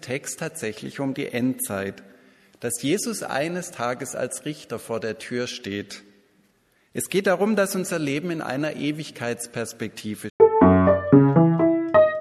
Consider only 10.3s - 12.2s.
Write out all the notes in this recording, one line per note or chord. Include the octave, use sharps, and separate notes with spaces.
A4
F#2
D5
C#3
E3
E4
D#5